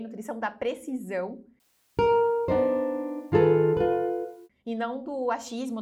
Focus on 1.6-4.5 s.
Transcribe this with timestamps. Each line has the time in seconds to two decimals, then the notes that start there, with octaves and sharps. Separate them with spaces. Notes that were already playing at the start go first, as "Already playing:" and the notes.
1.99 A#4
2.48 B3 D4 D#4 C5
3.32 D#3 F4 G#4 A4 B4
3.77 F4 B4